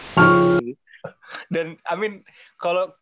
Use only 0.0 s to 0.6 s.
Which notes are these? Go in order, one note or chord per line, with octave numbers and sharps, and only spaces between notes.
F2 C#3 F3 C#6 F6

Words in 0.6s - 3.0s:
sih Dan I mean kalau